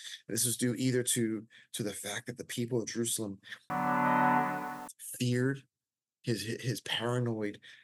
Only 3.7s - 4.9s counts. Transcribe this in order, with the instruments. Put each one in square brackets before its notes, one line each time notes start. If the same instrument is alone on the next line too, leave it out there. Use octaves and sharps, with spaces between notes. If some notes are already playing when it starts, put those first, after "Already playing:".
Already playing: [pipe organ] D3 F#3 B3 D4
D#5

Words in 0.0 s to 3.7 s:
This is due either to to the fact that the people of Jerusalem